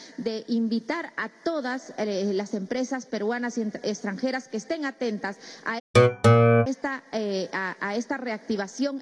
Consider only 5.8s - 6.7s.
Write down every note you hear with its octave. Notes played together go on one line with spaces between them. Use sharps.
B2
A#2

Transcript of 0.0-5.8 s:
de invitar a todas eh, las empresas peruanas y extranjeras que estén atentas a